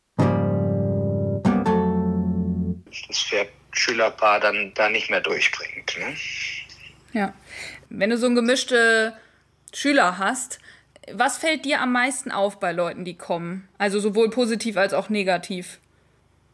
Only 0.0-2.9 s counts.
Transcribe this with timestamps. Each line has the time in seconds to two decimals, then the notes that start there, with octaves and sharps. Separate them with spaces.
0.19 F2 G#2 C#3 F3 G3 A#3
1.45 C2 F#2 G3 A#3 B3
1.66 F2 F#3 A3 A4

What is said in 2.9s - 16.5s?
das Pferd-Schülerpaar dann da nicht mehr durchbringt. Ne? Ja. Wenn du so ein gemischte Schüler hast, was fällt dir am meisten auf bei Leuten, die kommen? Also sowohl positiv als auch negativ.